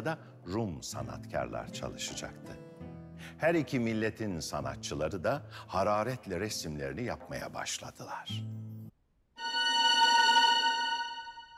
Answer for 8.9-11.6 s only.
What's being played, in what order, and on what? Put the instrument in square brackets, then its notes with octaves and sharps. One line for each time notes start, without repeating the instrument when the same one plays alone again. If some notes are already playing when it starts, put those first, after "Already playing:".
[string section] A#5 F#6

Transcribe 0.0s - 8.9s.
da Rum sanatkarlar çalışacaktı. Her iki milletin sanatçıları da hararetle resimlerini yapmaya başladılar.